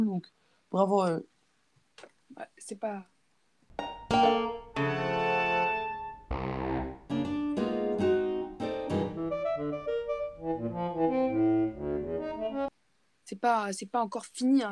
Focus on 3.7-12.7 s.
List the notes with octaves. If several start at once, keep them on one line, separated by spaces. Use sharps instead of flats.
A#5
A#3 A#4 G5
A4 F5
C#3 F3 A3 A4 F#5 A5
C2
C#3 A#3 D4
D4 D5
G#3 A#3 B3 D#4 F4 G#4
G#3 C4 D#4 F#4
C4 D#4 A4 C5 D5
G2 B2 D#3 E3 G#3 D#4
E3
D5
E5
D3
D5
A#4
D5
E3
A#2
F3
E3
C4
A2
D2
E2
D#4
A3
C#4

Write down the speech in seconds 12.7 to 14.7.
C'est pas, c'est pas encore fini, hein.